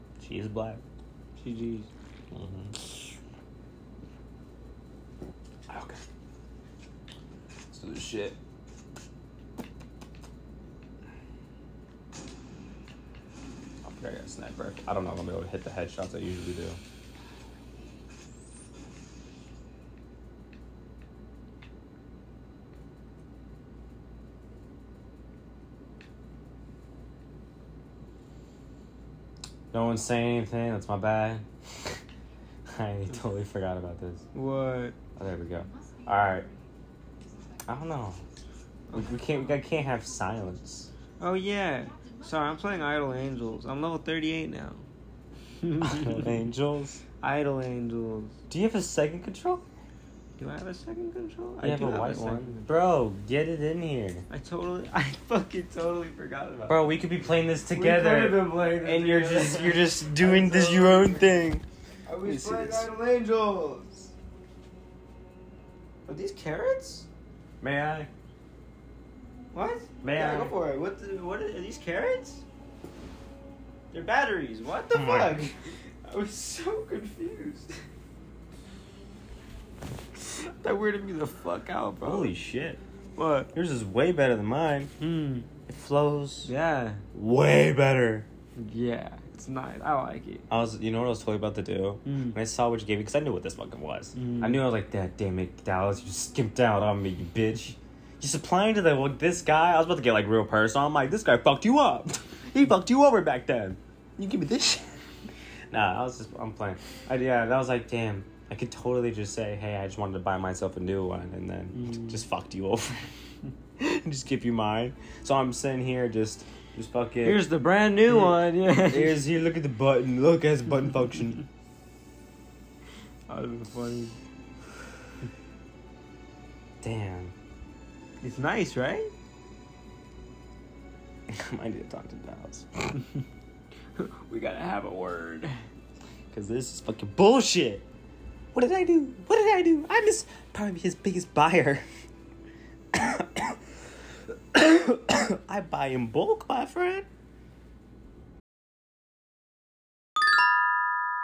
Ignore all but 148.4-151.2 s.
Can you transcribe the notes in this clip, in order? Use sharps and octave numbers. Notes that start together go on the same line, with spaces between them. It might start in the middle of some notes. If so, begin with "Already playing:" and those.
D#6
A6
G#6
F6
B5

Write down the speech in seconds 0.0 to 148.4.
she is black. GG's. Mm-hmm. Okay. Let's do this shit. I got a sniper. I don't know if I'm gonna be able to hit the headshots I usually do. No one's saying anything. That's my bad. I totally forgot about this. What? Oh, there we go. All right. I don't know. We, we can't. We can't have silence. Oh yeah. Sorry, I'm playing Idle Angels. I'm level 38 now. Idle Angels. Idle Angels. Do you have a second control? Do I have a second control? You have do a white second one, control. bro. Get it in here, I totally, I fucking totally forgot about. It. Bro. We could be playing this We could've together, been playing this and you're just you're just doing this your own thing. I Let me was playing this. Idle Angels. Are these carrots? May I? What? May yeah, go for it. What? The, what are, are these carrots? They're batteries. What the my- fuck? I was so confused. that weirded me the fuck out, bro. Holy shit. what? Yours is way better than mine. Hmm. It flows Yeah. way better. Yeah. It's nice. I like it. I was, you know what I was totally about to do? Mm. When I saw what you gave me, because I knew what this fucking was. Mm. I knew I was like, that damn it, Dallas, you skimped out on me, you bitch. Just applying to the, like, this guy, I was about to get like real personal. I'm like, this guy fucked you up. he fucked you over back then. You give me this shit. nah, I was just, I'm playing. I, yeah, that was like, damn. I could totally just say, hey, I just wanted to buy myself a new one, and then Mm. just fucked you over. and just give you mine. So I'm sitting here just, just fucking. Here's the brand new one. Yeah. Here's here. Look at the button. Look at his button function. That was funny. Damn. It's nice, right? I need to talk to Dallas we gotta have a word. because this is fucking bullshit. What did I do? What did I do? I'm his probably his biggest buyer. I buy in bulk, my friend.